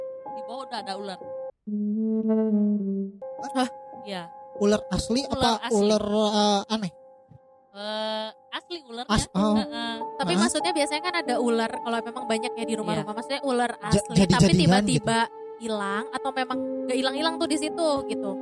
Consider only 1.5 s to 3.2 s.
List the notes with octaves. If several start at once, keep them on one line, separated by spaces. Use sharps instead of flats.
G#3
A3
A3
G#3
G3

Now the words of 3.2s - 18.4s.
Hah? Iya. Ular asli Ular apa asli. ular uh, aneh? Eh, asli ularnya. As- oh. Heeh. Tapi Hah? maksudnya biasanya kan ada ular kalau memang banyak ya di rumah-rumah. Maksudnya ular asli tapi jadi-jadian tiba-tiba hilang atau memang gak hilang-hilang tuh di situ gitu.